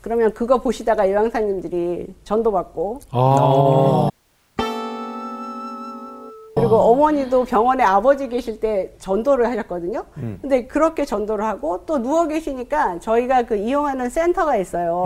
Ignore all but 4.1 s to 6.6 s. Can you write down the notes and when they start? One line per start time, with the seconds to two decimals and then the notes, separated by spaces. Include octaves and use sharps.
4.59 A#3 B3 C#4 G4 A4 E6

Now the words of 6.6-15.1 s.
그리고 어머니도 병원에 아버지 계실 때 전도를 하셨거든요. 음. 근데 그렇게 전도를 하고 또 누워 계시니까 저희가 그 이용하는 센터가 있어요.